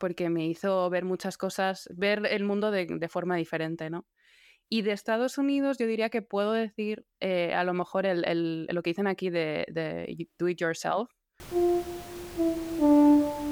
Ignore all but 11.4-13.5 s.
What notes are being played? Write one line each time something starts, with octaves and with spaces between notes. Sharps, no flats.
F4
E4
D4